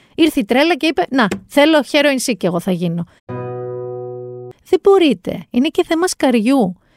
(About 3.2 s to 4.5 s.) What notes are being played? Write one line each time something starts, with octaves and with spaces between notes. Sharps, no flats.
B2 B3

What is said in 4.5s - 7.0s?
Δεν μπορείτε. Είναι και θέμα σκαριού.